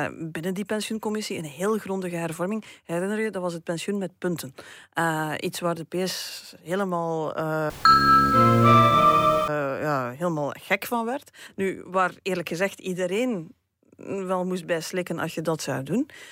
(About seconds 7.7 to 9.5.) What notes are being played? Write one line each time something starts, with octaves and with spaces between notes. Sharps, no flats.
C#2 E6
A#2 F4 C5
E4 D5 E5 D6
D#3 F#3 A#4 D#5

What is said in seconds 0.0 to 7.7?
binnen die pensioencommissie een heel grondige hervorming, herinner je, dat was het pensioen met punten. iets waar de PS helemaal,